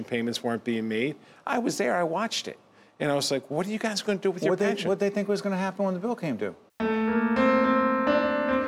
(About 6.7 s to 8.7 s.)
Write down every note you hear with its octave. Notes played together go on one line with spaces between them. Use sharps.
A3
A#3
C4
C4
D4
C4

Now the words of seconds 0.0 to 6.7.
payments weren't being made. I was there. I watched it, and I was like, "What are you guys going to do with your what they, pension?" what they think was going to happen when the bill came due.